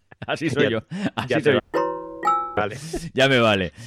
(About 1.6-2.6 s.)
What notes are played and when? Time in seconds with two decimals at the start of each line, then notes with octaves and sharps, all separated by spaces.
1.74 E4 F#4 B4 C#5 A#5 C6
2.23 F4 G#5 E6